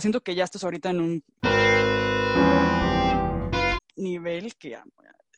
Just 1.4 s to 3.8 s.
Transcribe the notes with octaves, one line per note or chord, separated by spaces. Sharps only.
G#1 C4 A#4 B4
E2 F3 G#3 C#4
F#1 G4
F4 B4